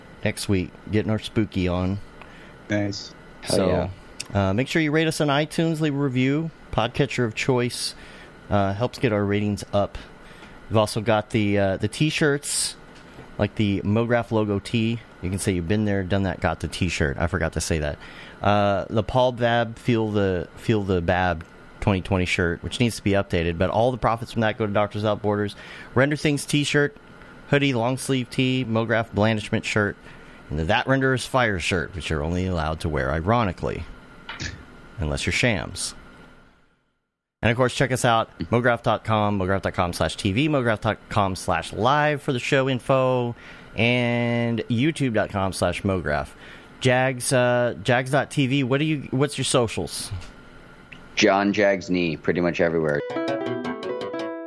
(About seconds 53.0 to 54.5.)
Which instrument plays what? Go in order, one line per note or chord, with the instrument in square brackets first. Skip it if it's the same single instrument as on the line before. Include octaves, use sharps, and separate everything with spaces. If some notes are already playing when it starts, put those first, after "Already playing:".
Already playing: [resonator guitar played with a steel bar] B4
[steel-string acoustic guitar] D3
[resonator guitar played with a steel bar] E4
[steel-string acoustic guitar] C#3
[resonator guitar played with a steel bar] G4
[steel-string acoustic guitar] B2
[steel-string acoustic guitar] E2 [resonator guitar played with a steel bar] A3
[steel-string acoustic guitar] F#2
[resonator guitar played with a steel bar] B4
[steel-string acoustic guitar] G2
[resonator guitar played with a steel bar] E4
[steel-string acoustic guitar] A2